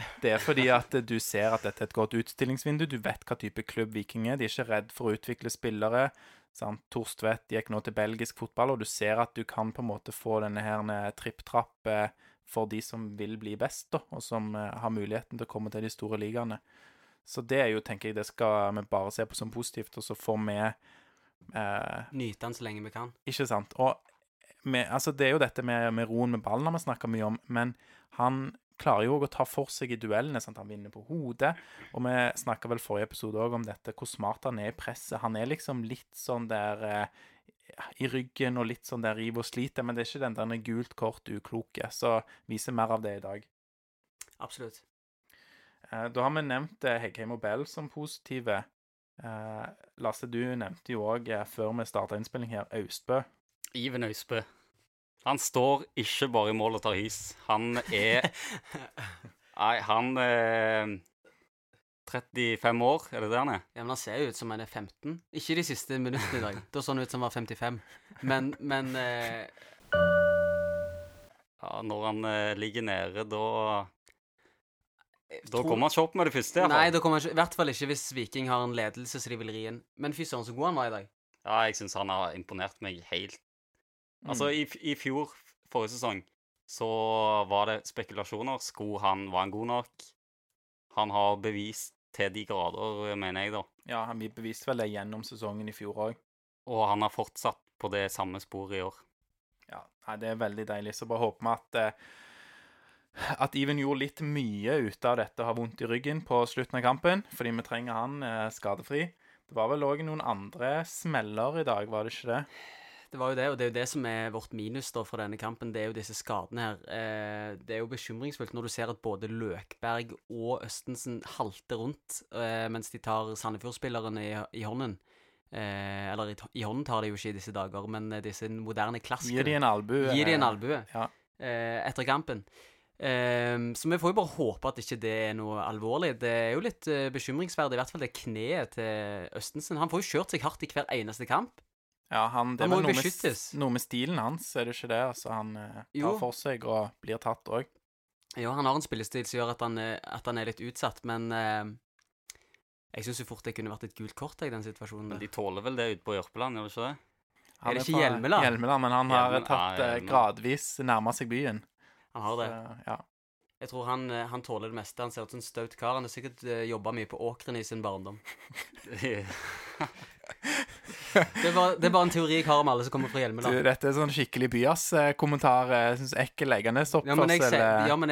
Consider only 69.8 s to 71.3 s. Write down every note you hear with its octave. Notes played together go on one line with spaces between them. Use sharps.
F2 D5 F#6